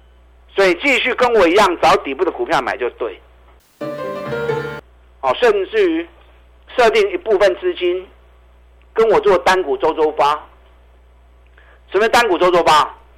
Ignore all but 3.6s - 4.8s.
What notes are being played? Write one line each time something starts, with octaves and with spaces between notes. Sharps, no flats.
D3 D5
C5
G3
D5
D2
A#4
D2 A4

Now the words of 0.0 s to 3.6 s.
所以继续跟我一样找底部的股票买就对，